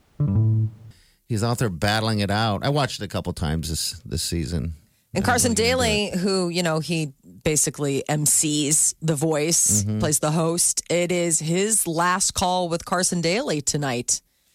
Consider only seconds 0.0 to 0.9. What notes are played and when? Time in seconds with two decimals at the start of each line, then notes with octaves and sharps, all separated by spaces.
0.20 D3
0.28 G2
0.35 A2